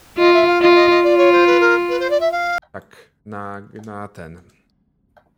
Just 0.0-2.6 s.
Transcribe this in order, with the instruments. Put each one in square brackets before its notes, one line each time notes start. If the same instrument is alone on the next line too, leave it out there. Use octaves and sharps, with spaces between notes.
[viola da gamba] F4 [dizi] D#5
[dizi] E5
F5
[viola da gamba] F4 [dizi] D#5
[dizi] E5
D#5
D#5
[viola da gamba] F4 [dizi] D5
[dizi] C#5
C5
B4
A#4
B4
C5
D5
E5
F5